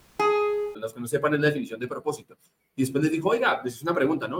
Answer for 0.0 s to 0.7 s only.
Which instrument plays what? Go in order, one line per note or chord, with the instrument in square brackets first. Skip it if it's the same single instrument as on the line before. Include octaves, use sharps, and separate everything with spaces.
[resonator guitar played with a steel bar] G#4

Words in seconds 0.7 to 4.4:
los que no sepan es la definición de propósito. Y después les dijo, oiga, es una pregunta, ¿no?